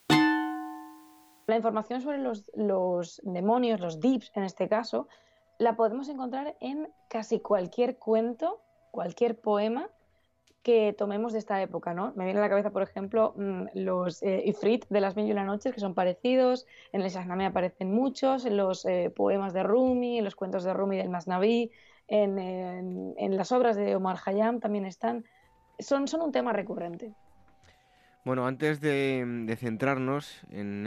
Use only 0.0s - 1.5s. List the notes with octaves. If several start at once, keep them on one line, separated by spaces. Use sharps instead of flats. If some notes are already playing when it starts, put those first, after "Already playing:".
D#4 F#5 A5 C6